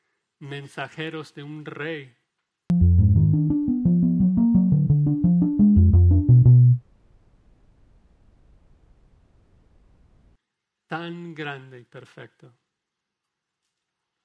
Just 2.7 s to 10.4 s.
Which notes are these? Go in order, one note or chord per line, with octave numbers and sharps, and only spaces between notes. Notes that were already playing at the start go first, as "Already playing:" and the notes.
Already playing: F3
F2
G#2
D#3
D4
D4
B3
F3
B3
F#3
A#3
F#3
D3
D3
D4
F3
D4
G#3
F2
F2
D4
B2
B2